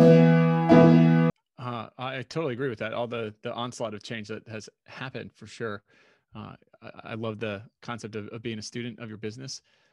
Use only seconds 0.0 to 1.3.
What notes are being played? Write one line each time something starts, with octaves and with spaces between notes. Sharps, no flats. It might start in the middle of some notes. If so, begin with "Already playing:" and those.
Already playing: E3 B3 E4
E3 B3 E4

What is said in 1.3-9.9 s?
uh, I totally agree with that. All the the onslaught of change that has happened for sure. uh, I, I, love the concept of, of being a student of your business.